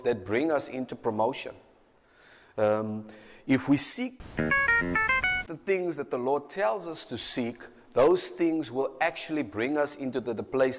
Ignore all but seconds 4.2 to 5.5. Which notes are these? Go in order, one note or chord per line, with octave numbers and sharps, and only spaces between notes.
D#2
C#5
A#4
F2
A4
C5
F#5